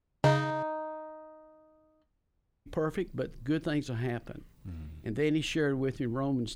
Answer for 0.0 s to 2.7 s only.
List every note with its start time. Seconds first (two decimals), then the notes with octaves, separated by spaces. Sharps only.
0.24 C#3 D#4